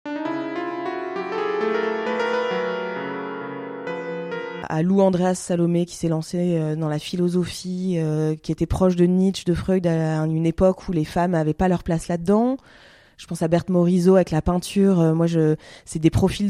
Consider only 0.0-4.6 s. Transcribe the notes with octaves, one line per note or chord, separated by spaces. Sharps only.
D4
D#4
C#3 E4
F4
C#3
F#4
F#3 G4
A4
G#4
A3 A4
A#4
A4
A3 B4
A#4
B4
F#3
C#3
C#3
F3 B4
F3 A#4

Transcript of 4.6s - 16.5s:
à Lou Andreas Salomé qui s'est lancé euh, dans la philosophie, euh, qui était proche de Nietzsche, de Freud à une époque où les femmes n'avaient pas leur place là-dedans. Je pense à Berthe Morisot avec la peinture. Euh, moi, je, c'est des profils